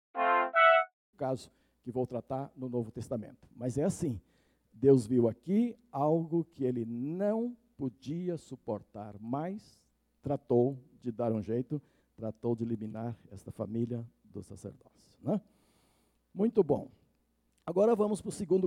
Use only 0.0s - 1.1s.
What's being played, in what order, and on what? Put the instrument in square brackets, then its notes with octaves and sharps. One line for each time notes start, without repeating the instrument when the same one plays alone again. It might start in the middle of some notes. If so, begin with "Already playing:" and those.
[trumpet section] A3 C4 F4
E5 F#5